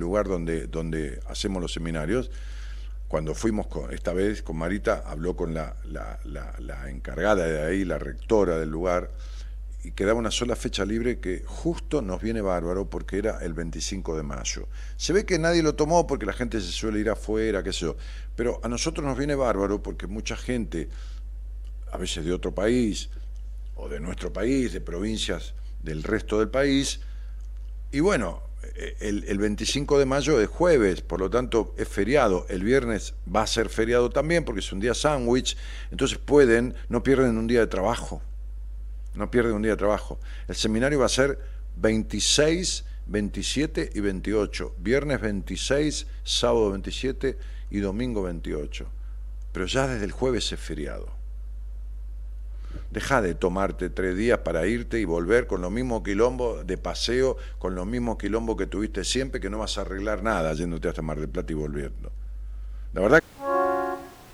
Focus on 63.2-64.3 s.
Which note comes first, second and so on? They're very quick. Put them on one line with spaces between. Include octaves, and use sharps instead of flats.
C#4 C#5 F4 F#4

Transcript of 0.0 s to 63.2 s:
lugar donde, donde hacemos los seminarios. Cuando fuimos esta vez con Marita, habló con la, la encargada de ahí, la rectora del lugar, y quedaba una sola fecha libre que justo nos viene bárbaro porque era el 25 de mayo. Se ve que nadie lo tomó porque la gente se suele ir afuera, qué sé yo, pero a nosotros nos viene bárbaro porque mucha gente, a veces de otro país, o de nuestro país, de provincias del resto del país, y bueno, el, el 25 de mayo es jueves, por lo tanto es feriado, el viernes va a ser feriado también porque es un día sándwich, entonces pueden, no pierden un día de trabajo no pierde un día de trabajo. El seminario va a ser 26, 27 y 28. Viernes 26, sábado 27 y domingo 28. Pero ya desde el jueves es feriado. Deja de tomarte tres días para irte y volver con lo mismo quilombo de paseo, con lo mismo quilombo que tuviste siempre, que no vas a arreglar nada yéndote hasta Mar del Plata y volviendo. La verdad